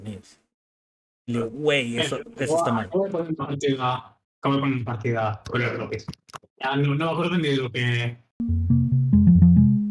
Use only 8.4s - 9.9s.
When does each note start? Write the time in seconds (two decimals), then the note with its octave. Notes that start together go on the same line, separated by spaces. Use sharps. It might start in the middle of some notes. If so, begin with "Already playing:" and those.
Already playing: A#3
8.48 F2
8.70 C3 A#3
8.92 C3
9.13 F2 G#3
9.27 F3
9.35 F2
9.42 F3
9.56 C3 G#3